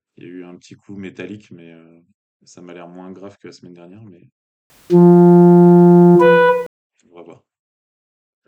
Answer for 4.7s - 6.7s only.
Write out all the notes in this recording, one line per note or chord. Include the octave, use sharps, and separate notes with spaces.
F3
B4